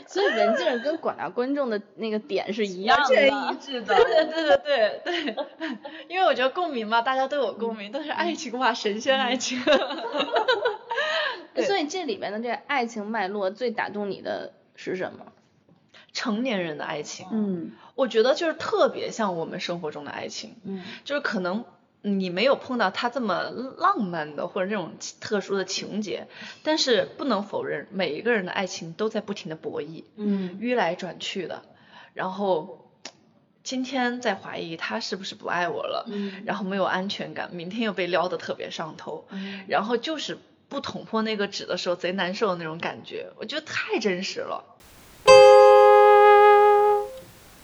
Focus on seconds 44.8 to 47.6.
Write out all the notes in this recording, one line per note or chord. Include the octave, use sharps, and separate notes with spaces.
G#4 C5